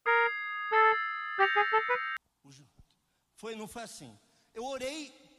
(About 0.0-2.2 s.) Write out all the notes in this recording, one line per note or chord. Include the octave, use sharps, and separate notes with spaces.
A#4 D#6 G#6 C7
A4 E6 A6 C7
G4 G6 A#6 C#7 F7
G#4
A4
B4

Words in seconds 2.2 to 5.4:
Foi, não foi assim. Eu orei